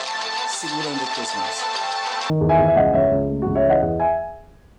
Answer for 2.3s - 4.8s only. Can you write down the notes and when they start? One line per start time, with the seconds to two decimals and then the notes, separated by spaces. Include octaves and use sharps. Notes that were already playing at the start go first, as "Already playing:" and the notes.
Already playing: D#3
2.41 E2
2.49 E5 G#5
2.58 E2
2.68 E5
2.76 C#2 D#5 F#5
2.93 C#2 C#5 E5
3.11 C#2
3.29 A3
3.42 C#2 F#4
3.55 C#5 E5
3.64 E3 D#5 F#5
3.82 E2 D#5 F#5
4.00 E5 G#5